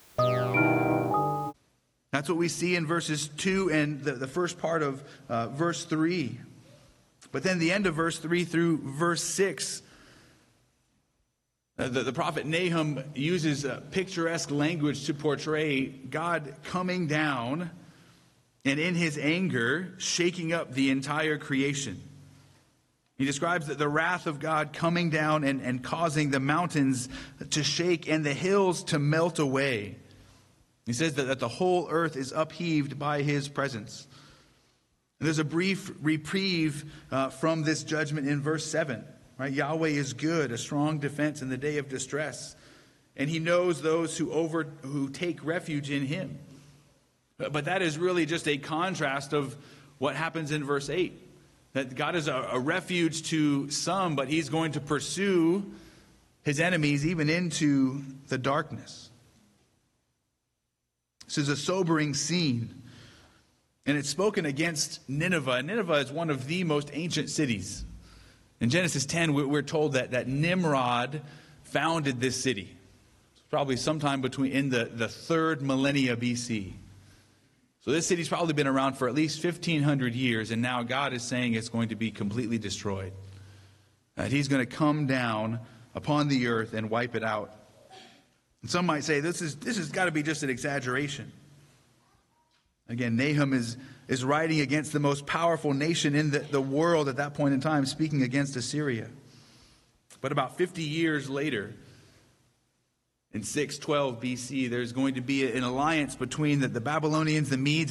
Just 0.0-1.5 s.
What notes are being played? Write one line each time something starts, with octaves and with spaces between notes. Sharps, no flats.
G2 B2 D#5 D#6
D#3 E4 F6 D7
D3 G#5 D#6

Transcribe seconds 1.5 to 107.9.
That's what we see in verses 2 and the, the first part of uh, verse 3. But then the end of verse 3 through verse 6, uh, the, the, prophet Nahum uses picturesque language to portray God coming down and in his anger shaking up the entire creation. He describes the wrath of God coming down and, and causing the mountains to shake and the hills to melt away. He says that, that the whole earth is upheaved by his presence. And there's a brief reprieve uh, from this judgment in verse 7. Right? Yahweh is good, a strong defense in the day of distress. And he knows those who over who take refuge in him. But that is really just a contrast of what happens in verse 8. That God is a, a refuge to some, but he's going to pursue his enemies even into the darkness. This is a sobering scene. And it's spoken against Nineveh. Nineveh is one of the most ancient cities. In Genesis 10, we're told that, that Nimrod founded this city. It's probably sometime between in the, the third millennia BC. So this city's probably been around for at least 1,500 years, and now God is saying it's going to be completely destroyed. That He's going to come down upon the earth and wipe it out. And some might say this, is, this has got to be just an exaggeration. Again, Nahum is, is writing against the most powerful nation in the, the world at that point in time, speaking against Assyria. But about 50 years later, in 612 BC, there's going to be an alliance between the, the Babylonians, the Medes,